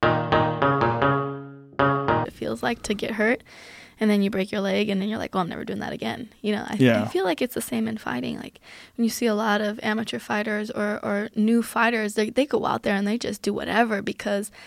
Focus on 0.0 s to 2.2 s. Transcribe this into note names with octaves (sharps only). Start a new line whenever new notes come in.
A#2 D#3
A#2 D#3
C#3
A#2
C#3
C#3
A#2 D#3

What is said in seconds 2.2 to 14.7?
it feels like to get hurt, and then you break your leg, and then you're like, well, I'm never doing that again. You know, I, Yeah. I feel like it's the same in fighting. Like when you see a lot of amateur fighters or or new fighters, they they go out there and they just do whatever because